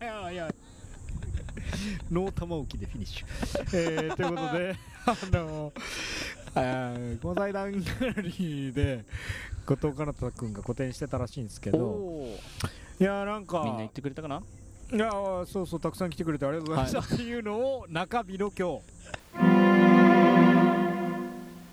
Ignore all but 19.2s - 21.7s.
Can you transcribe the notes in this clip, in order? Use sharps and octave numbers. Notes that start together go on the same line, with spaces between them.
F3 G3 B3 F4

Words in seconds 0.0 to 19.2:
いやいやノー玉置きでフィニッシュ、えー、ということであのあーこの財団ギャラリーで後藤かなた君が個展してたらしいんですけどいやーなんか。みんな言ってくれたかな？いやーそうそうたくさん来てくれてありがとうございました、っていうのを中日の今日